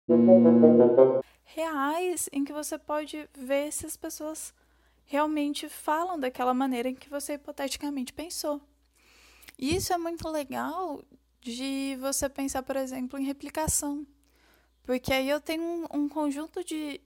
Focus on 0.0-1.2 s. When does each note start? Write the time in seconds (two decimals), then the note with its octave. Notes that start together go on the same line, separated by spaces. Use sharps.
0.09 A#2 E3
0.27 F#3
0.44 E3
0.62 D#3
0.79 B2
0.97 C3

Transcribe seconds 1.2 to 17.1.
reais em que você pode ver se as pessoas realmente falam daquela maneira em que você hipoteticamente pensou. E isso é muito legal de você pensar, por exemplo, em replicação. Porque aí eu tenho um, um, conjunto de.